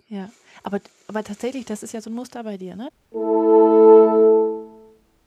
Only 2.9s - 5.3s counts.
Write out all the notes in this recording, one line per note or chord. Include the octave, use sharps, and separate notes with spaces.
A3 E4 A4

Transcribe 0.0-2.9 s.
Ja, aber, aber tatsächlich, das ist ja so ein Muster bei dir, ne?